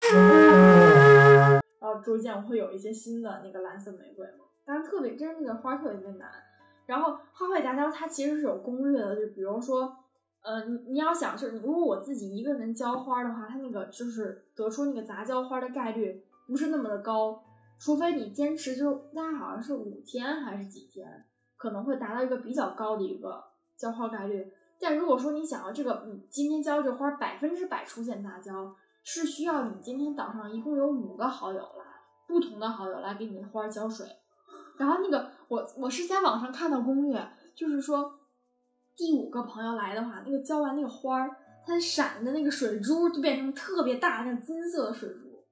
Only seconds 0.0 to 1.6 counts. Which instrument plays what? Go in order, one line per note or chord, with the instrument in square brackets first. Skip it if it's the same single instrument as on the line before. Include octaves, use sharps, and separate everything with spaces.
[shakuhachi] A#4
[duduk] F#3 [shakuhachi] G#4
[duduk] D#4
F#3
F3
D#3
C#3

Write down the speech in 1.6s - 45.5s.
然后逐渐我会有一些新的那个蓝色玫瑰嘛。当然特别，真是那个花特别特别难。然后花卉杂交它其实是有攻略的，就比如说，呃，你你要想就是，如果我自己一个人浇花的话，它那个就是得出那个杂交花的概率不是那么的高，除非你坚持就是大家好像是五天还是几天，可能会达到一个比较高的一个浇花概率。但如果说你想要这个，你今天浇这花百分之百出现杂交，是需要你今天岛上一共有五个好友来，不同的好友来给你的花浇水。然后那个我我是在网上看到攻略，就是说第五个朋友来的话，那个浇完那个花儿，它闪的那个水珠就变成特别大那个金色的水珠，